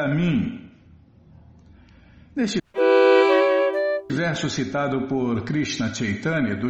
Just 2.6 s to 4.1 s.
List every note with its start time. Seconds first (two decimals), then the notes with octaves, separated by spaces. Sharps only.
2.77 E4 G4 B4
3.28 C#5
3.73 D5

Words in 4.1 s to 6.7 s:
verso citado por Krishna Chaitanya, do